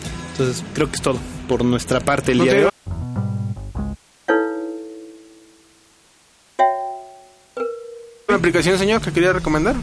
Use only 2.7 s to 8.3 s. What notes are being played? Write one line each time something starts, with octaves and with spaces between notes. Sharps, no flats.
F#1 E2
B2
G#2 B2 G3
G1
G#1 C#2 G#3
D#4 E4 A4 B4 C#5 F5
F#4 C#5 E5 G5
A#4 B4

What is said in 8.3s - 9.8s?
una aplicación, señor, que quería recomendar?